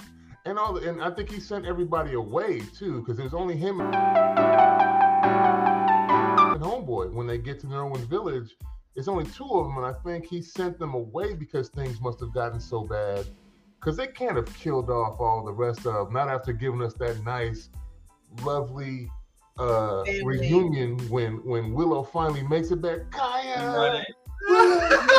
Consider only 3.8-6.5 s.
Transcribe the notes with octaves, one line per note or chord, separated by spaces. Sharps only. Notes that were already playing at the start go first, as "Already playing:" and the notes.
Already playing: A2 G3 D4 F#4
G5
E5
A2 G3 D4 F#4 E5
G5
F#5
G5
G5
A2 G3 D4 F#4 G5
F#5
G5
A5
A2 G3 D4 F#4 B5
D6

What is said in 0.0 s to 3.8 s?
And all, and I think he sent everybody away too, because it was only him